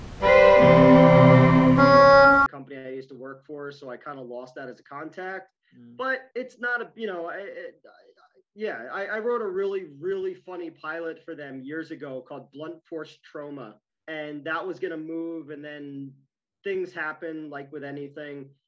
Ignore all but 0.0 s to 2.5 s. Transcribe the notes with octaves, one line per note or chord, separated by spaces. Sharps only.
G3 B4 C5
C3 E3 C4
C#4